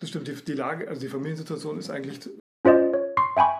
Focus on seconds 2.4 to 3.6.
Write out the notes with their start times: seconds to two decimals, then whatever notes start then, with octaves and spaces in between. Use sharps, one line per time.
2.65 C#4 F4 C5 D5 D#5
2.94 C#5
3.17 C6 C#6 C7
3.37 E5 G5 G#5 B5 C#6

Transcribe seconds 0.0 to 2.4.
Das stimmt, die, die Lage, also die Familiensituation ist eigentlich